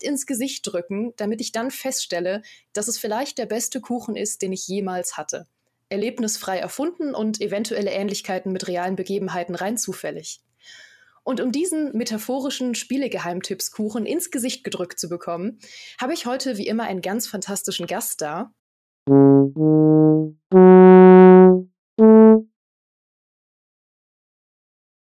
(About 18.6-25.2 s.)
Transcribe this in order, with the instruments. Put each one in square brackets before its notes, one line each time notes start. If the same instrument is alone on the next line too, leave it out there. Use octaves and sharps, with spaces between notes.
[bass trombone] C#3
D#3
F#3
A3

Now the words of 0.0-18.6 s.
ins Gesicht drücken, damit ich dann feststelle, dass es vielleicht der beste Kuchen ist, den ich jemals hatte. Erlebnisfrei erfunden und eventuelle Ähnlichkeiten mit realen Begebenheiten rein zufällig. Und um diesen metaphorischen Spielegeheimtippskuchen ins Gesicht gedrückt zu bekommen, habe ich heute wie immer einen ganz fantastischen Gast da.